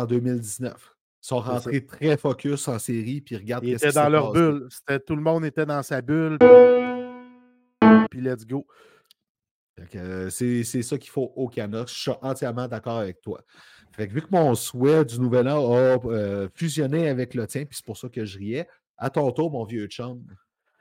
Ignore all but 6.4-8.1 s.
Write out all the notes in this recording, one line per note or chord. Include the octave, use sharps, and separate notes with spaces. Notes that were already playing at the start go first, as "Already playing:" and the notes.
B3
A3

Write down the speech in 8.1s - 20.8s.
puis let's go. Euh, c'est ça qu'il faut au Canucks. Je suis entièrement d'accord avec toi. Fait que, vu que mon souhait du nouvel an a euh, fusionné avec le tien, puis c'est pour ça que je riais, à ton tour, mon vieux chum.